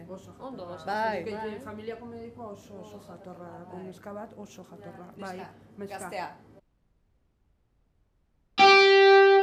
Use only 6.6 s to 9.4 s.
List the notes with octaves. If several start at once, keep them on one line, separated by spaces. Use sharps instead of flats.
G4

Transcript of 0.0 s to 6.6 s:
Oso, Ondo, oso. Bai. bai. Familiako medikoa oso, oso jatorra, da, neska bat oso jatorra, bai, meska. Gaztea.